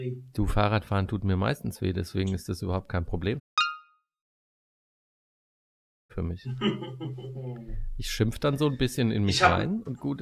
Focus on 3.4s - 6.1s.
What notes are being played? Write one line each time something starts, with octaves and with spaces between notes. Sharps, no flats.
D#6 F6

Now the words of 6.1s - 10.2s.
für mich. Ich schimpf dann so ein bisschen in mich Ich hab- rein und gut